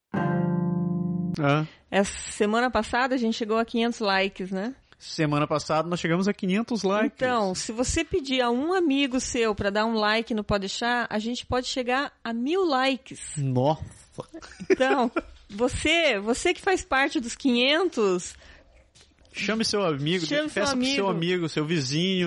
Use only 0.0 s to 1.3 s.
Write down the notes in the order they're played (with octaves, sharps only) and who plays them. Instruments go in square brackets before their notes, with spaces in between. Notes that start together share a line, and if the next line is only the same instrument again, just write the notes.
[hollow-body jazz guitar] G2 D3 F3